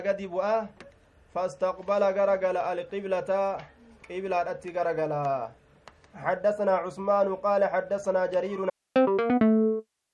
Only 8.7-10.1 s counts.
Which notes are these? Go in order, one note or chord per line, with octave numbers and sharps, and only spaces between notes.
C4
G3
A#3
B3
A3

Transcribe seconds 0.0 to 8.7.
gadi bu'a fastaqbala garagala alqiblata qiblaadhatti garagala حدثنا عثمان قال حدثنا جرير